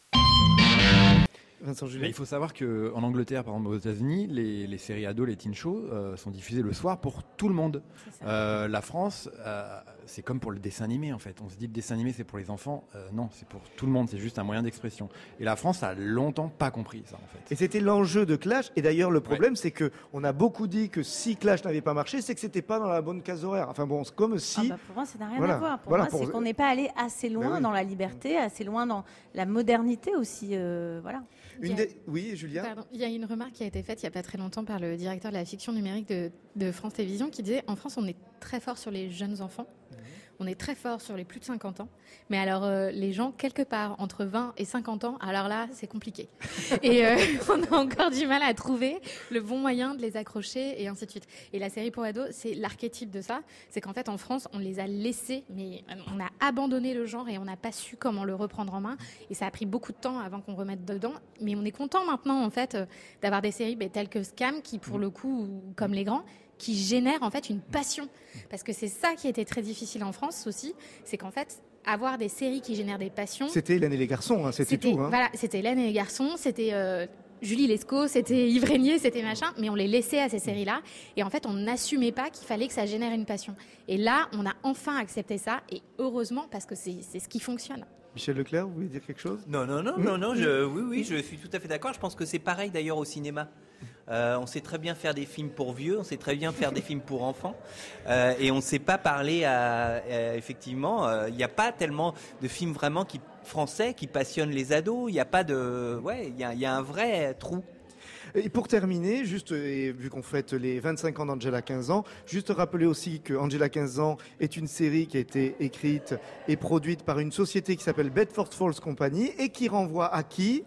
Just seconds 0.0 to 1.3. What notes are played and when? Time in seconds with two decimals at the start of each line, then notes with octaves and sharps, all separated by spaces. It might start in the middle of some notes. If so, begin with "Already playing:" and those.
0.15 D1 C#2 B3 C6
0.40 G#2 E3 A3
0.59 A#2 F#3 A#3 A#4
0.79 A#1 G2
0.91 A1 A2 F3
1.10 G1 C#2 E3